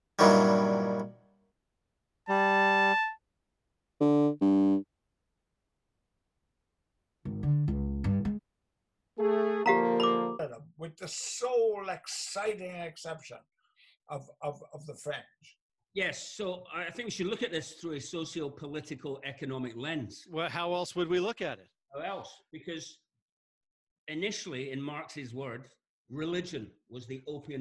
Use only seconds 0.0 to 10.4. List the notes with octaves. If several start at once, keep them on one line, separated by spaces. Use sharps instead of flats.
G2 A#2 D#3 E3 F#3 G3
G3 A5
D3
G2
G#1
D3
C#2
G2
G#3
A3 G#4
D3 F3 A#3 G4 F5 A#5
B5 D6